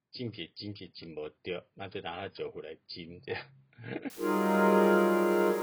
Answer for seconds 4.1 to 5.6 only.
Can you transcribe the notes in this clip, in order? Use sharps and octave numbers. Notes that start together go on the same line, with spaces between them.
F#3 G3 D#4 F4 G#4 A#4